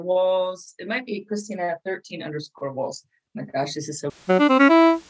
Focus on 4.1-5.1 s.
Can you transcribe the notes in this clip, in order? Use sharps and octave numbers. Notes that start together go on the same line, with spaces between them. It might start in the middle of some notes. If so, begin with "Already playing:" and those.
F#3
D4
C4
C#4
E4